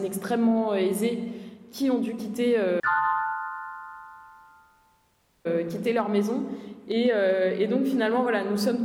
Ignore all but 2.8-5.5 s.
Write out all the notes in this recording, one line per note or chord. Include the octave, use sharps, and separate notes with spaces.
A5 C6 D#6 F6 F#6 A6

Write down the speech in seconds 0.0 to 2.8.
extrêmement aisées qui ont dû quitter,